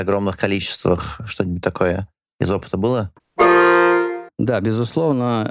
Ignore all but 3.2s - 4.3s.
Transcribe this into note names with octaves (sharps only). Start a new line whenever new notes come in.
F3 F4 G4 A4 A#4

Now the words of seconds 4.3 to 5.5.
Да, безусловно.